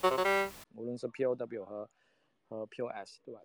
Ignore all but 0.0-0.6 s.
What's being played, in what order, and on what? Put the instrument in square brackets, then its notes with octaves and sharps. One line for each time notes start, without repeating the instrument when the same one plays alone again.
[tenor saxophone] F#3
C3
F#3
G3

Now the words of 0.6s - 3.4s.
无论是 POW 和 和 POS，对吧？